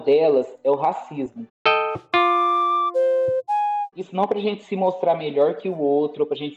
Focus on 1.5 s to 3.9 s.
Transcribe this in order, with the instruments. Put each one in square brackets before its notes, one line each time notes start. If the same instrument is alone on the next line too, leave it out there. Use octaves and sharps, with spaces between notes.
[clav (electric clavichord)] A4 D#5 G5
[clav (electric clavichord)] F4 [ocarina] D6
[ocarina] C5
G#5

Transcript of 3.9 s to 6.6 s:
Isso não para a gente se mostrar melhor que o outro, ou para a gente